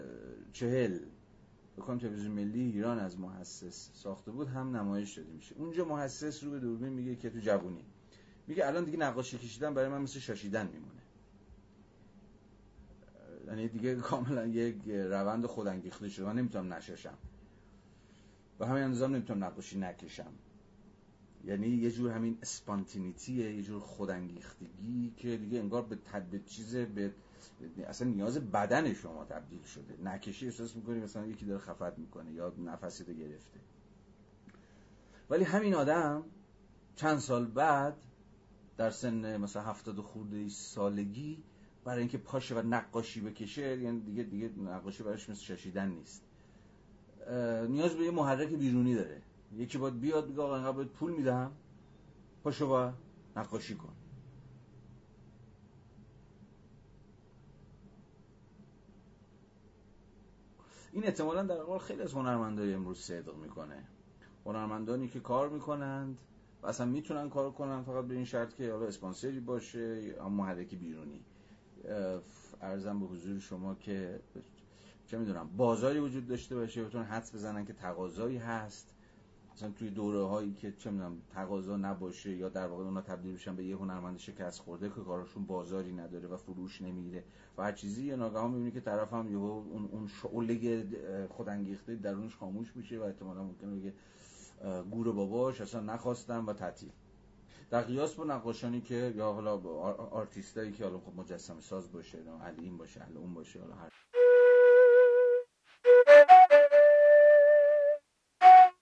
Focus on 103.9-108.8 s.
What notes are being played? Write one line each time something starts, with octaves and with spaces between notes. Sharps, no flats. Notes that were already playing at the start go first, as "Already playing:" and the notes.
B4
B4
D5
F#5
D5
D5
F#5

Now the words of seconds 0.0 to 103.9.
چهل بکنم تلویزیون ملی ایران از محسس ساخته بود هم نمایش شده میشه. اونجا محسس رو به دوربین میگه که تو جوونی. میگه الان دیگه نقاشی کشیدن برای من مثل شاشیدن میمونه. یعنی دیگه کاملا یک روند خودانگیخته شده. من نمی‌تونم نشاشم و همین نظام نمی‌تونم نقاشی نکشم. یعنی یه جور همین اسپانتینیتیه یه جور خودانگیختگی که دیگه انگار به تد چیز به اصلا نیاز بدن شما تبدیل شده. نکشی احساس می‌کنی مثلا یکی داره خفت می‌کنه یا نفسی رو گرفته. ولی همین آدم چند سال بعد در سن مثلا هفتاد خورده سالگی برای اینکه پاشه و نقاشی بکشه یعنی دیگه دیگه نقاشی براش مثل شاشیدن نیست. نیاز به یه محرک بیرونی داره. یکی باید بیاد بگه آقا اینقدر پول میدم. پاشو با نقاشی کن. این احتمالا در حال خیلی از هنرمندای امروز صدق می‌کنه. هنرمندانی که کار می‌کنند و اصلا می‌تونن کار کنن فقط به این شرط که حالا اسپانسری باشه یا محرکی بیرونی. ارزم به حضور شما که چه می‌دونم بازاری وجود داشته باشه بتونن حدس بزنن که تقاضایی هست. مثلا توی دوره هایی که چه می‌دونم تقاضا نباشه یا در واقع اونا تبدیل بشن به یه هنرمند شکست خورده که کارشون بازاری نداره و فروش نمیره و هر چیزی یا ناگهان می‌بینی که طرف هم یهو اون اون شعله خودانگیخته درونش خاموش میشه و احتمالا ممکنه بگه گور باباش اصلا نخواستم و تعطیل. در قیاس با نقاشانی که یا حالا آرتیستایی که حالا خب مجسمه ساز باشه علی این باشه علی اون باشه حالا هر